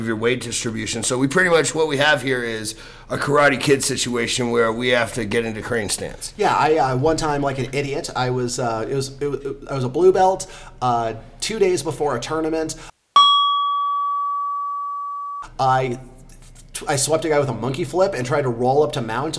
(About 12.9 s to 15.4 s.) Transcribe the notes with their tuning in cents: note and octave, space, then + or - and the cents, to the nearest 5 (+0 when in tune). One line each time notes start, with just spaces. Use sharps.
D6 -45